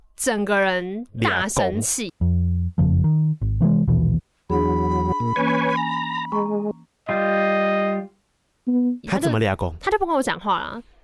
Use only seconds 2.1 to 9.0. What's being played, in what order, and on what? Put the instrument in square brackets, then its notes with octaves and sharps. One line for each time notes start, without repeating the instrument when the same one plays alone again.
[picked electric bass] F2
F#1 F2 C#3 F3
D#3
G#1
C3 E3 F#3 G#3
A#1 D#2 B2 E3
[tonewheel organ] E2 F#3 [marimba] D4 G#4 [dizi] B5
[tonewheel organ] A#2
[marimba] E3 A#3 C#4 [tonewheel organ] B4 C#5 G#5
[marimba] G#5 [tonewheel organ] A#5
[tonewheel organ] G#3 [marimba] A#5 C#6
[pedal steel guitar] G3 F4 [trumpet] D#5
[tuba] B3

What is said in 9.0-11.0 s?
他怎么俩攻？他就不跟我讲话了。